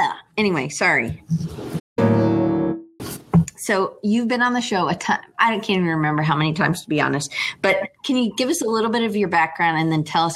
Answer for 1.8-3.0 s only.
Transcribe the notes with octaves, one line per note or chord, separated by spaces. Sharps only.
D#2 A2 D3 F#3 A#3 D4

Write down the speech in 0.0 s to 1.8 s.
Anyway, sorry.